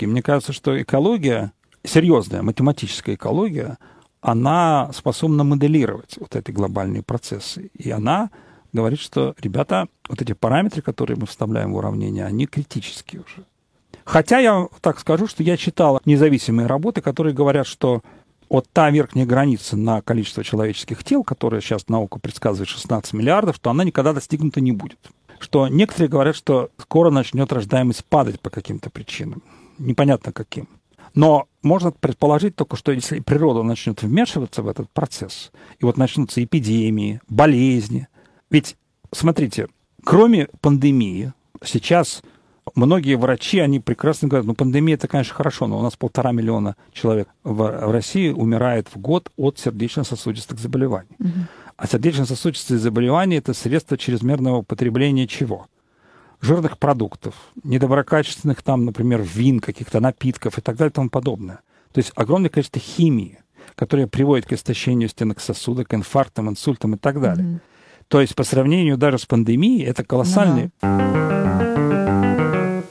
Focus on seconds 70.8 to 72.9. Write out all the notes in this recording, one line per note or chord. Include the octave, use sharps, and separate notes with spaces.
G2
C4
D#3
G3
F#2
A#3
D3
G3
G2
B3
D#3
F#3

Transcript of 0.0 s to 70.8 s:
Мне кажется, что экология, серьезная математическая экология, она способна моделировать вот эти глобальные процессы. И она говорит, что, ребята, вот эти параметры, которые мы вставляем в уравнение, они критические уже. Хотя я так скажу, что я читал независимые работы, которые говорят, что вот та верхняя граница на количество человеческих тел, которая сейчас наука предсказывает 16 миллиардов, что она никогда достигнута не будет. Что некоторые говорят, что скоро начнет рождаемость падать по каким-то причинам. Непонятно каким. Но можно предположить только, что если природа начнет вмешиваться в этот процесс, и вот начнутся эпидемии, болезни. Ведь, смотрите, кроме пандемии, сейчас многие врачи, они прекрасно говорят, ну, пандемия это, конечно, хорошо, но у нас полтора миллиона человек в, России умирает в год от сердечно-сосудистых заболеваний. Мгм. А сердечно-сосудистые заболевания– это средство чрезмерного употребления чего? Жирных продуктов, недоброкачественных там, например, вин, каких-то напитков и так далее и тому подобное. То есть огромное количество химии, которая приводит к истощению стенок сосуда, к инфарктам, инсультам и так далее. Мгм. То есть по сравнению даже с пандемией это колоссальный, Ну да.